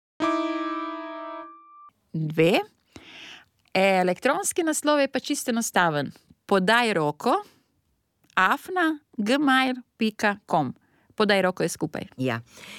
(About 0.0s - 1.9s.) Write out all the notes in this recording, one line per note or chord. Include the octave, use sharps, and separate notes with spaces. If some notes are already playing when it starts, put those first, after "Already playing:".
D#4 E4 D6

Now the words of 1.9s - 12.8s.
2. Elektronski naslov je pa čisto enostaven. Podaj roko, afna, gmail.com. Podaj roko je skupaj. Ja.